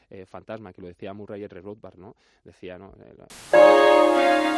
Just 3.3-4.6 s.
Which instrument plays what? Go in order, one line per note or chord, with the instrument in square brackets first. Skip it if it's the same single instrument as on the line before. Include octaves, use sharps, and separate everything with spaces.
[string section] D#4 G#4 [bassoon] F4 [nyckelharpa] C#5 [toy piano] D5
[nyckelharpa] C#4 D#4 [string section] F5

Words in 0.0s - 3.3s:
fantasma, que lo decía Murray R. Rothbard, ¿no? Decía, ¿no?